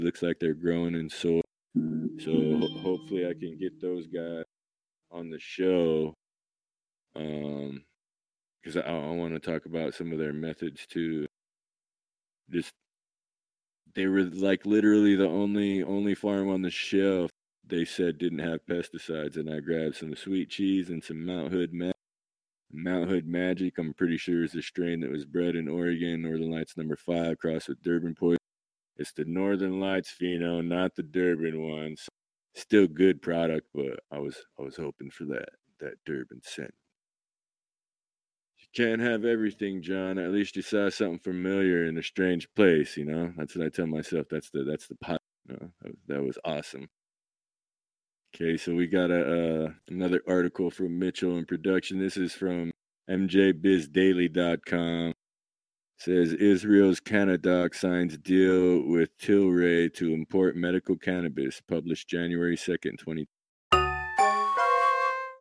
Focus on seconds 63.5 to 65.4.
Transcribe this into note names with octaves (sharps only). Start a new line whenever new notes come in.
D2 F#4 A5 D#6 D#7 F7
G#3 G5 C#6 A6 D7
B4 C5 F5 C6